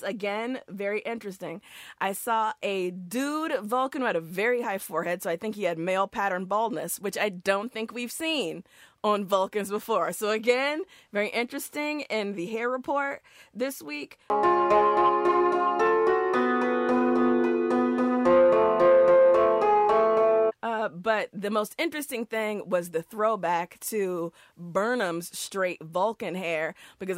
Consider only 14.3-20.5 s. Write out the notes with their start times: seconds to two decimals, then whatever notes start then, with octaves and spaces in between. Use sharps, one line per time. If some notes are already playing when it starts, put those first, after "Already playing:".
Already playing: G#3 C#4
14.43 F4
14.70 G#3
14.97 F4
15.25 F4
15.52 F4
15.79 A4
16.07 F#4
16.33 B3
16.61 B4
16.89 B3
17.15 B3
17.44 B4
17.70 B3
17.98 B3
18.25 F3
18.52 A3
18.80 F3
19.08 F3
19.34 A3
19.61 G#4
19.89 A3
20.17 A3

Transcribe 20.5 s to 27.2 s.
Uh, but the most interesting thing was the throwback to Burnham's straight Vulcan hair because